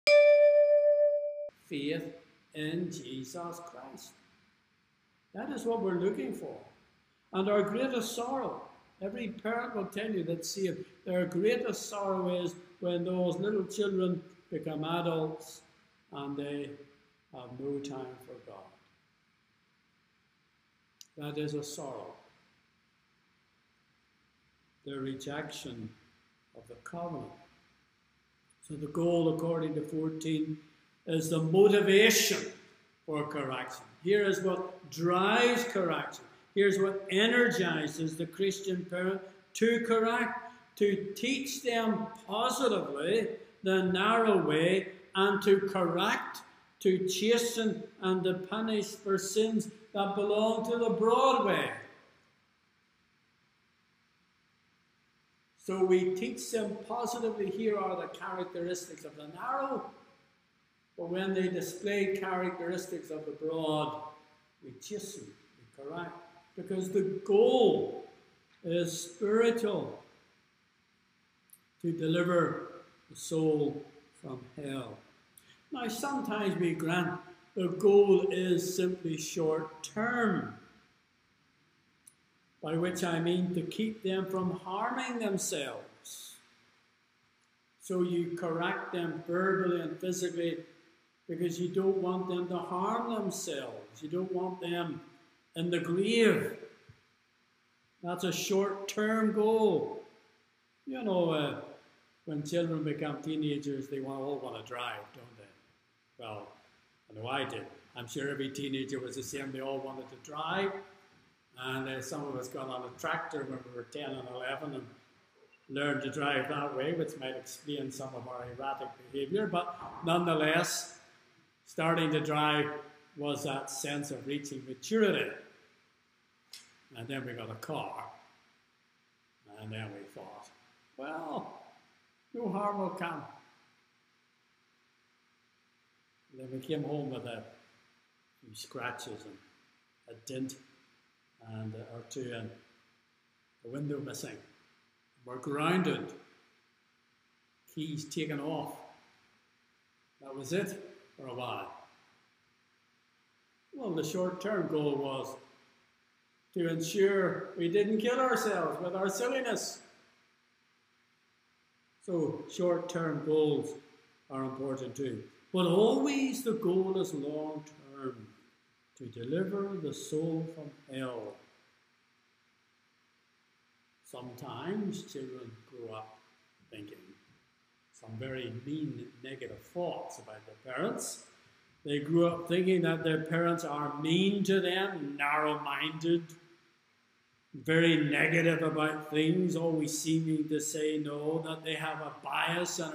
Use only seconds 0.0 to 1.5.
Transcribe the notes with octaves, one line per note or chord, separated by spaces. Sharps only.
D5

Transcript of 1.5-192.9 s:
faith in Jesus Christ. That is what we're looking for. And our greatest sorrow, every parent will tell you that saved, their greatest sorrow is when those little children become adults and they have no time for God. That is a sorrow. The rejection of the covenant. So the goal, according to 14, is the motivation for correction. Here is what drives correction. Here's what energizes the Christian parent to correct, to teach them positively the narrow way, and to correct, to chasten, and to punish for sins that belong to the broad way. So we teach them positively here are the characteristics of the narrow, but when they display characteristics of the broad, we chasten, we correct, because the goal is spiritual to deliver the soul from hell. Now, sometimes we grant the goal is simply short term, by which I mean to keep them from harming themselves. So you correct them verbally and physically because you don't want them to harm themselves. You don't want them in the grave. That's a short term goal. You know, uh, when children become teenagers, they all want to drive, don't they? Well, I know I did. I'm sure every teenager was the same. They all wanted to drive. And uh, some of us got on a tractor when we were 10 and 11 and learned to drive that way, which might explain some of our erratic behavior. But nonetheless, starting to drive was that sense of reaching maturity. And then we got a car. And then we thought, well, no harm will come. And then we came home with a few scratches and a dent and uh, or two and the window missing. We're grounded. Keys taken off. That was it for a while. Well, the short term goal was to ensure we didn't kill ourselves with our silliness. So, short term goals are important too. But always the goal is long term to deliver the soul from hell. Sometimes children grow up thinking some very mean, negative thoughts about their parents. They grew up thinking that their parents are mean to them, narrow minded, very negative about things, always seeming to say no, that they have a bias and